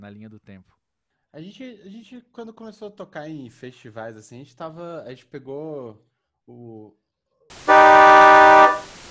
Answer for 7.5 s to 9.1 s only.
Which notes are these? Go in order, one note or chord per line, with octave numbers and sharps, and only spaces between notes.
D#4 G4 B4 D5